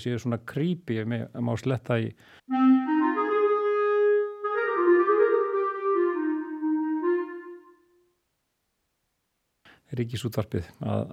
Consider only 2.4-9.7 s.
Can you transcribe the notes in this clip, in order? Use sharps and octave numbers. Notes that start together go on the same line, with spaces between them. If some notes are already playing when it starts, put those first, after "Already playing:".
C4
D#4
F4
G#4
G#4
G#4
G#4
A#4
G4
F4
F4
G4
G#4
A#4
G4
G4
G4
F4
D#4
D#4
D#4
D#4
F4